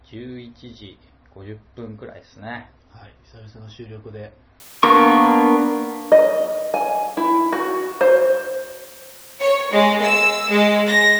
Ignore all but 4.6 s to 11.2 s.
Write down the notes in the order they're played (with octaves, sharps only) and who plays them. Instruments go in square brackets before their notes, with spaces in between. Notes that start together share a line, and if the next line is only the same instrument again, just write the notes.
[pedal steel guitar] A#3 B3 D4 A#4 C#6
[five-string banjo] D#5
G#5
E4
F#4
C5
[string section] C#5
G#3
E6
G#3
A#6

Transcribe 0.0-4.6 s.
11時 50分くらいですね。はい、久々の収録で